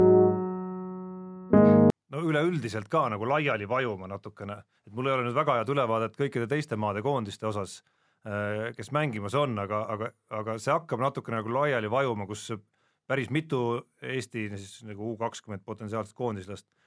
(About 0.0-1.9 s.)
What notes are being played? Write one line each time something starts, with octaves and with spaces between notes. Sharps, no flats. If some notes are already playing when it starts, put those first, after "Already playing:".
Already playing: G#2 F#3 G#3 D#4 F#4
G#2 D#3 G#3 A#3